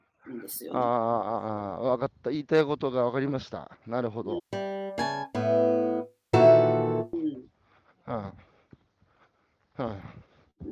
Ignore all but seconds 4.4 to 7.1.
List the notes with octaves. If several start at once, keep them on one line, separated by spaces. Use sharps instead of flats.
G3
C#3 G#5 A5
A2 B3
A#2 D#3 E3 F#4 A4 E5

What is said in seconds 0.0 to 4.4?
んですよ、ああ、ね。ああ、わかった。言いたいことがわかりました。なるほど。